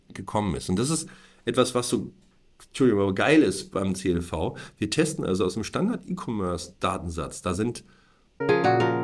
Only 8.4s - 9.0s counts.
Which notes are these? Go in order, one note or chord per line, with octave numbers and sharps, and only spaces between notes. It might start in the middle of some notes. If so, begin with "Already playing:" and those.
Already playing: C#3 A#4
F3 G#4
A#2 F#4
F3 A#4